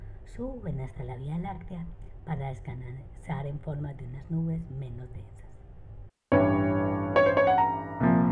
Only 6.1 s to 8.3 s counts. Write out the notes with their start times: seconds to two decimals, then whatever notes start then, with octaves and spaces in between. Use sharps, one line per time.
6.32 A1 G2 E3 G3 C#5
7.16 C#5
7.26 C5
7.37 C#5
7.47 F#5
7.58 A#5
8.00 C2 A#2 F3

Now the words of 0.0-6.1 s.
suben hasta la Vía Láctea para descansar en forma de unas nubes menos densas.